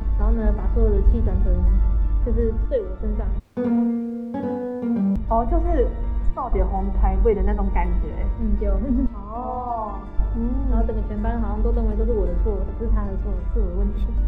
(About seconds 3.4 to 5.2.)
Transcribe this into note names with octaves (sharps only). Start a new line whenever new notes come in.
B3
A#3
C#4
B3
A#3
G3